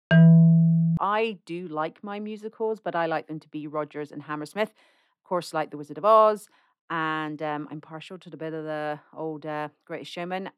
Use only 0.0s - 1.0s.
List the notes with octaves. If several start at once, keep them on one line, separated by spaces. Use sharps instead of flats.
E3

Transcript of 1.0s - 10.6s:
I do like my musicals, but I like them to be Rodgers and Hammersmith. Of course, like The Wizard of Oz. And um, I'm partial to the bit of the old uh, Greatest Showman.